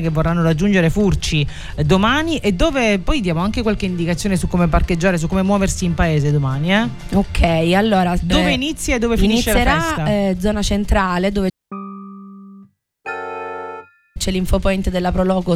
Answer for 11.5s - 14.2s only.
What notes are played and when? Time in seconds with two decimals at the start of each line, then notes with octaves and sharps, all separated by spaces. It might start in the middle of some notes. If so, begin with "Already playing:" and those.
11.72 G3 D6 D#6
13.06 F#2 A4 G5 F6 A6 D#7